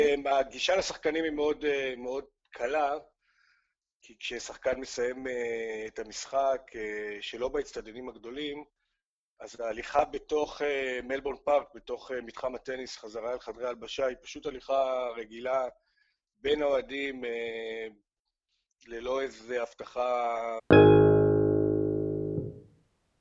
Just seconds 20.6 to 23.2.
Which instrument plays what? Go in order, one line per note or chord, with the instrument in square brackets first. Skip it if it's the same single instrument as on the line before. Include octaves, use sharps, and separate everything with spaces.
[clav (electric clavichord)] G#1 G#5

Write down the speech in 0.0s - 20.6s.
הגישה לשחקנים היא מאוד, מאוד קלה, כי כששחקן מסיים את המשחק שלא באצטדיונים הגדולים, אז ההליכה בתוך מלבורן פארק, בתוך מתחם הטניס, חזרה אל חדרי הלבשה, היא פשוט הליכה רגילה בין האוהדים, ללא איזו הבטחה